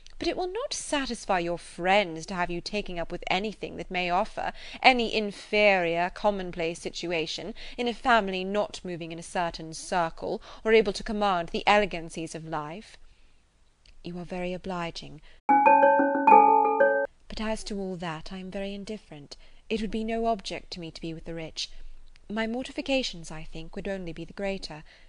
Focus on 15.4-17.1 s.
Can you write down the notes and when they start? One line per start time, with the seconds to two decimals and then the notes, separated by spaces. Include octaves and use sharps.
15.49 C#4 G#5
15.66 C#5 A5
15.83 C#5
15.99 C#4
16.15 C#4
16.27 A5
16.31 A4 G#5
16.48 A4
16.65 A4
16.80 C#5